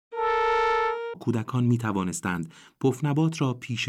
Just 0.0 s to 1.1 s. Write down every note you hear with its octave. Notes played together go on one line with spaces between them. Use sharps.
A4 A#4